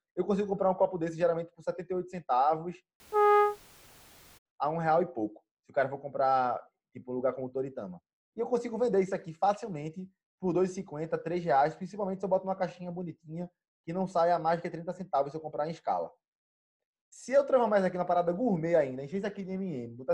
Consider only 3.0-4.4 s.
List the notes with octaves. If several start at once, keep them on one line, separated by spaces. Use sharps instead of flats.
G#4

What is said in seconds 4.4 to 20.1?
a um real e pouco. Se o cara for comprar, tipo, um lugar como Toritama. E eu consigo vender isso aqui facilmente por 2,50, 3 reais, principalmente se eu boto numa caixinha bonitinha que não saia mais que 30 centavos se eu comprar em escala. Se eu transformar mais aqui na parada gourmet ainda, encher isso aqui de MM, botar